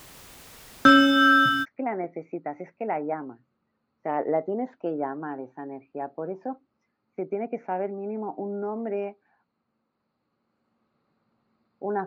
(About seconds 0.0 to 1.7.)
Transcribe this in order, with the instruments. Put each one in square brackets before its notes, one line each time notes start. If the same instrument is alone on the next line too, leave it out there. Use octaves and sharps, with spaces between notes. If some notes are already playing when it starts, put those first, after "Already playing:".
[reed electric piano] C#4 [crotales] E6 G6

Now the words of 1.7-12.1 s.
que la necesitas, es que la llamas. O sea, la tienes que llamar esa energía. Por eso se tiene que saber mínimo un nombre, una